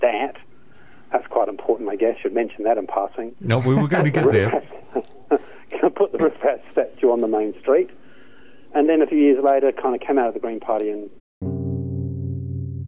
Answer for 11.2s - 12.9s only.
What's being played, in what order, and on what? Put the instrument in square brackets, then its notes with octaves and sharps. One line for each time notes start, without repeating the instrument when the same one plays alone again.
[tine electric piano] F#2 C3